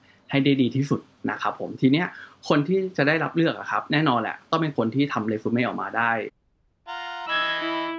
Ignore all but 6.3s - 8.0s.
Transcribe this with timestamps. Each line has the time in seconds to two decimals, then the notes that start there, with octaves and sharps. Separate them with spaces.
6.88 F4 F#5 A#5
7.28 E3 D#5 B5 E6 G#6
7.60 E4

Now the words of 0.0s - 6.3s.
ให้ได้ดีที่สุดนะครับผมทีเนี้ยคนที่จะได้รับเลือกอะครับ แน่นอนแหละต้องเป็นคนที่ทำเรซูเม่ออกมาได้